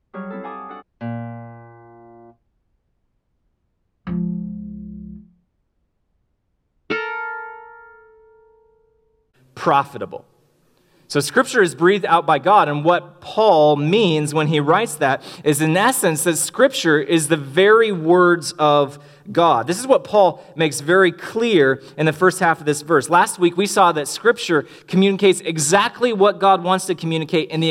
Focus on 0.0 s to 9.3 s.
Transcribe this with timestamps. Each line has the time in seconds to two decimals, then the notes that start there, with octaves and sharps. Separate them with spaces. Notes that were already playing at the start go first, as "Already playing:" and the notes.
0.13 F#3 G3 G#4 C#5 F6
0.30 C4 E4 A4
0.43 F5 F#5 G#5 A5 D6 D#6
0.69 D4 F#4 A4 F#5
1.01 A#2
4.07 C#2 F3
6.90 A4 A#4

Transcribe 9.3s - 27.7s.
profitable. So, Scripture is breathed out by God, and what Paul means when he writes that is, in essence, that Scripture is the very words of God. This is what Paul makes very clear in the first half of this verse. Last week, we saw that Scripture communicates exactly what God wants to communicate in the